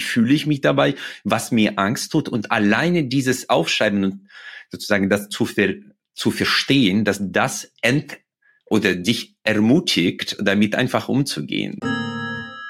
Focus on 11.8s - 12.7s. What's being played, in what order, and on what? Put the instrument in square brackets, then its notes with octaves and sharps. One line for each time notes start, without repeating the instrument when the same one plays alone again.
[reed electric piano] A2 D3 A3 [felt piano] A#3 [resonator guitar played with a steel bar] C4 [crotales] D#6 E6 G#6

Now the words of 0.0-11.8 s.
fühle ich mich dabei, was mir Angst tut und alleine dieses Aufschreiben und sozusagen das zu, ver zu verstehen, dass das ent oder dich ermutigt, damit einfach umzugehen.